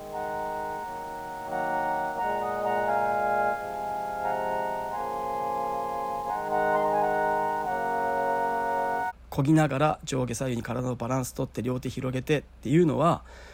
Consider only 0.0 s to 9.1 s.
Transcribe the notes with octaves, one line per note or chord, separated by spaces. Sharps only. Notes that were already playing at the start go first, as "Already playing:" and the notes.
Already playing: D#3 G#3
F#5 A#5
D#3 F#3 A#3
F#5 A#5
A#2 G#3 F#5 A#5
D#5 F#5
F#5 A#5
F5 G#5
C3 F3 G#3
F#5 A#5
C#3 F3 A#3 G#5 C6
D#3 G#3 F#5 A#5
F#5 A#5
C6
A#5
G#5
F#5 A#5
C#3 F#3 A#3 F#5 A#5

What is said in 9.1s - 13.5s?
漕ぎながら上下左右に体のバランス取って両手広げてっていうのは